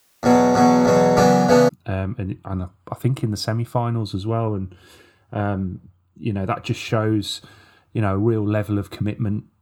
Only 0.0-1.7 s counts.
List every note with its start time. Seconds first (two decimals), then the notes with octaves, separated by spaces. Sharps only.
0.23 E2 B2 F#3
0.54 E2 B2 F#3
0.85 E2 B2 F#3
1.17 F#2 C#3 E3 B3 D4
1.49 C#3 E3 B3 D4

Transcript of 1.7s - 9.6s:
um, and and I think in the semi-finals as well. And um, you know that just shows you know a real level of commitment